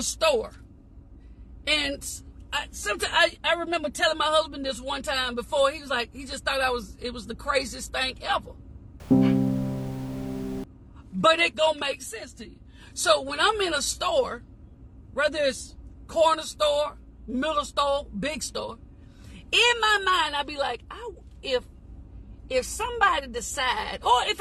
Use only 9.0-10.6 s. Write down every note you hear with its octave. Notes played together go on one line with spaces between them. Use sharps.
C3 G3 C4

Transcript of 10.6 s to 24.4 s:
But it gonna make sense to you. So when I'm in a store, whether it's corner store, middle store, big store, in my mind I'd be like, I, if if somebody decide, or if